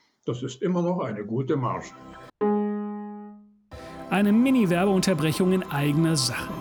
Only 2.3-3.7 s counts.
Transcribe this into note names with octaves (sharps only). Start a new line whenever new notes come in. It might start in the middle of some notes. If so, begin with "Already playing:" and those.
G#3